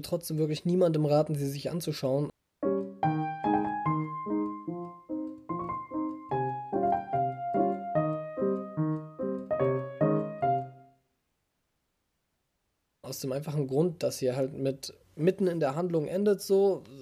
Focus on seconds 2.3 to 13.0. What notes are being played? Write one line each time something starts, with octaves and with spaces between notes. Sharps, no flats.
G3 C#4
D#3 G5
G#3 D#4 G#5
G5
G#5
D#3 C6
G#3 D#4
F3
C4 D#4
F3 C6
C#6
C6
C4 D#4
C3 G#5
G3 C#4 F4 G5
F5
G5
C3 F5
G3 C#4 F4 F5
D#3 D#5
G3 C4
D#3
G3 C4
D#5
C3 C#5
D#3 G#3 C#4 D#5
C3 F5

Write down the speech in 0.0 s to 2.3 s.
trotzdem wirklich niemandem raten, sie sich anzuschauen,